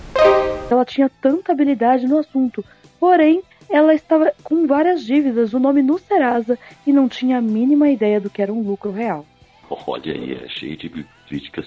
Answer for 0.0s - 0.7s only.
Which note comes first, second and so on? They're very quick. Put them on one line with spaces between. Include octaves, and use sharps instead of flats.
C5 D#5 D#4 G4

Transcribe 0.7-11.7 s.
ela tinha tanta habilidade no assunto. Porém, ela estava com várias dívidas, o nome no Serasa e não tinha a mínima ideia do que era um lucro real. Olha aí, é cheio de críticas